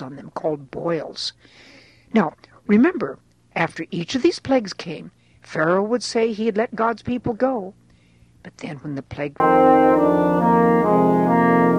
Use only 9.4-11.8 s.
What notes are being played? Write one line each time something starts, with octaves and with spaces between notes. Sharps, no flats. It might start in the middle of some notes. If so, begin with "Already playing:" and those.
Already playing: F2 D#3 C4
D4
A#3
F2 C3 D#3 G#3
A#3